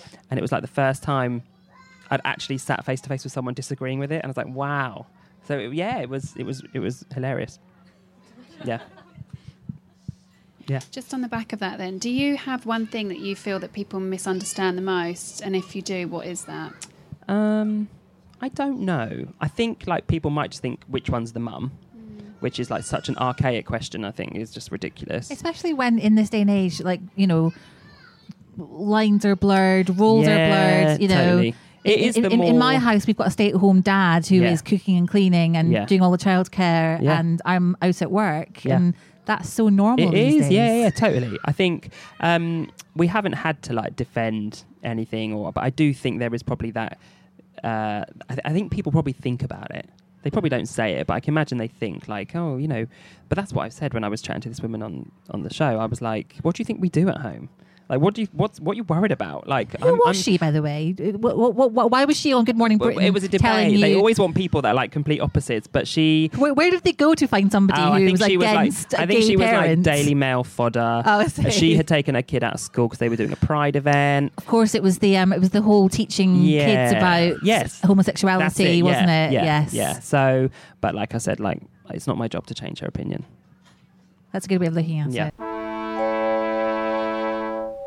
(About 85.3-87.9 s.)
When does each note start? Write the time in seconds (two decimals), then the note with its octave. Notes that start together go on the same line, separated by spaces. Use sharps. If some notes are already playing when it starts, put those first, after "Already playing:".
85.40 A3 E4
85.96 C#5 G5